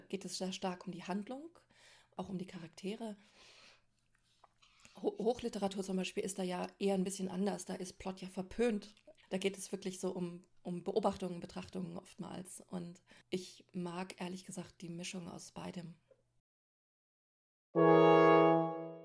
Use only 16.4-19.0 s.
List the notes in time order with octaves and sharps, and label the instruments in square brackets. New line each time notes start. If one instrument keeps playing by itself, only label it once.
[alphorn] E3 [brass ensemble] G#4 A#4 C#5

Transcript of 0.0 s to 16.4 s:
geht es sehr stark um die Handlung, auch um die Charaktere. Hochliteratur zum Beispiel ist da ja eher ein bisschen anders. Da ist Plot ja verpönt. Da geht es wirklich so um, um Beobachtungen, Betrachtungen oftmals. Und ich mag ehrlich gesagt die Mischung aus beidem.